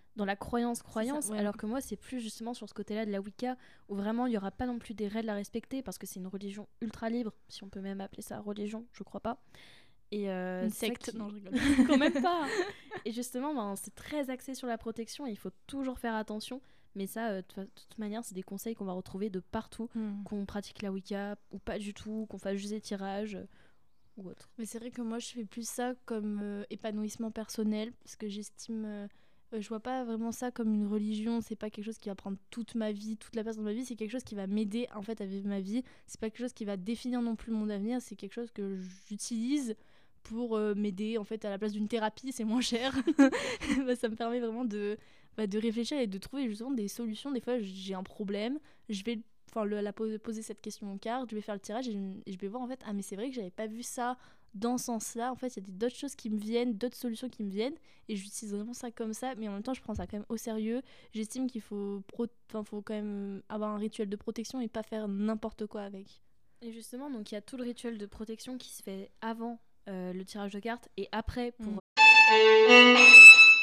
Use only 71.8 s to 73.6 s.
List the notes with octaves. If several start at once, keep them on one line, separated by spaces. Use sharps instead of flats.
A5
A3
B3
E6